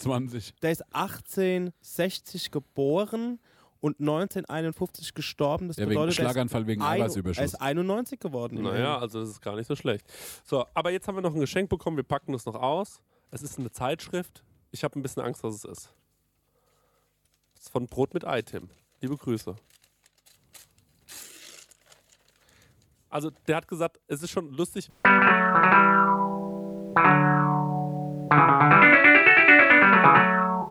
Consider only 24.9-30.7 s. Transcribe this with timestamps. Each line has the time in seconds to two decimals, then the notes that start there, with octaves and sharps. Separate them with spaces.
25.05 G3 B3
25.22 G3
25.27 F#3 A3
25.55 E3
25.63 F#3
25.72 E3 G3
26.96 E3
27.04 D3 F#3
28.31 D3
28.37 C#3 E3
28.49 C#3
28.60 D3
28.71 E3 G3
28.82 B3 D4
28.92 C#4 E4
29.04 D4 F#4
29.15 E4 G4
29.26 F#4 A4
29.37 E4 G4
29.48 D4 F#4
29.59 C#4 E4
29.70 B3 D4
29.81 G3 B3
29.93 F#3 A3
30.04 C#3 E3
30.15 F#3 A3